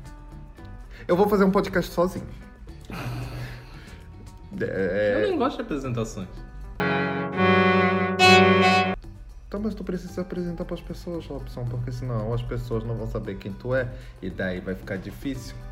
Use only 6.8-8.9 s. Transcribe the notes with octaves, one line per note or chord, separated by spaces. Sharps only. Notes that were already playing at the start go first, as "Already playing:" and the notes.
Already playing: F#2 C#3 E3
G2 F#3
G2 F#3 F#4
F#4